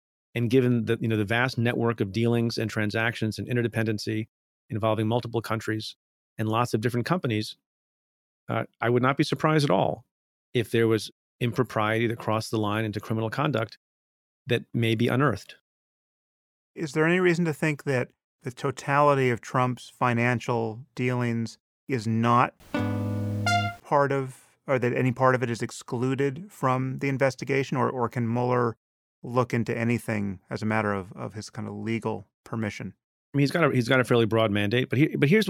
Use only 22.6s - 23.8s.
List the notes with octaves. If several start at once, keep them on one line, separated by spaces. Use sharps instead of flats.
G#2 B3 D4
F5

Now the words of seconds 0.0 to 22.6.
and given the you know the vast network of dealings and transactions and interdependency involving multiple countries and lots of different companies, uh, I would not be surprised at all if there was impropriety that crossed the line into criminal conduct that may be unearthed. Is there any reason to think that the totality of Trump's financial dealings is not